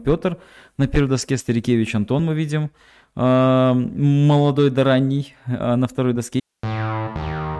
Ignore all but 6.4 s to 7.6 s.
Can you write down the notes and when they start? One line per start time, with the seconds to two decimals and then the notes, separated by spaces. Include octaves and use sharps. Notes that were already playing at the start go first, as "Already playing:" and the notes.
6.63 A2
7.16 D#2